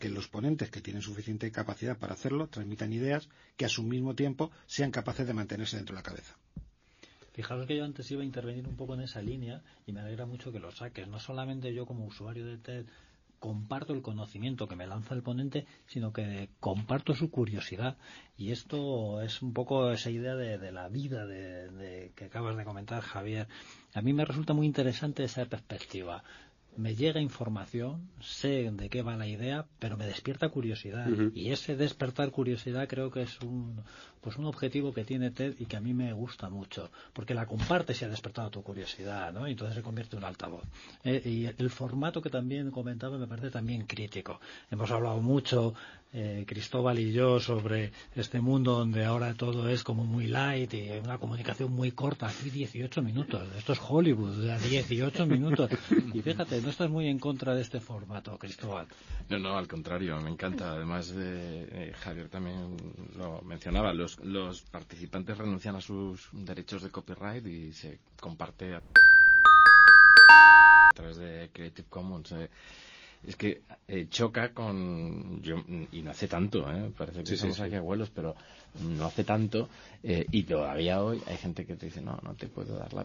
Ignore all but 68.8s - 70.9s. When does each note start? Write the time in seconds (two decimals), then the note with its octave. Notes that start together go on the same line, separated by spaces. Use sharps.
68.96 G6
69.45 D#6
69.66 G#6
69.88 G6
70.17 G6
70.29 A#5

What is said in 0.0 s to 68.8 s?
que los ponentes que tienen suficiente capacidad para hacerlo transmitan ideas que a su mismo tiempo sean capaces de mantenerse dentro de la cabeza. Fijaros que yo antes iba a intervenir un poco en esa línea y me alegra mucho que lo saques. No solamente yo como usuario de TED comparto el conocimiento que me lanza el ponente, sino que comparto su curiosidad. Y esto es un poco esa idea de, la vida de, que acabas de comentar, Javier. A mí me resulta muy interesante esa perspectiva me llega información, sé de qué va la idea, pero me despierta curiosidad. Y ese despertar curiosidad creo que es un, pues un objetivo que tiene TED y que a mí me gusta mucho, porque la compartes y ha despertado tu curiosidad, ¿no? Y entonces se convierte en un altavoz. Eh, y el formato que también comentaba me parece también crítico. Hemos hablado mucho eh, Cristóbal y yo sobre este mundo donde ahora todo es como muy light y una comunicación muy corta. Aquí 18 minutos. Esto es Hollywood, 18 minutos. Y fíjate, no estás muy en contra de este formato, Cristóbal. No, no, al contrario, me encanta. Además, eh, Javier también lo mencionaba, los, los participantes renuncian a sus derechos de copyright y se comparte a